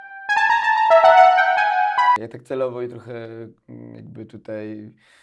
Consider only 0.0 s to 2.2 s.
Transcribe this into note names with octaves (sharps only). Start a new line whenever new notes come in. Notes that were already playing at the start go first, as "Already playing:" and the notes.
Already playing: G5
G#5
A5
A#5
A5
A#5
E5
F#5
F#5
G5
G#5
B5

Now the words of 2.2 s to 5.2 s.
Ja tak celowo i trochę mm, jakby tutaj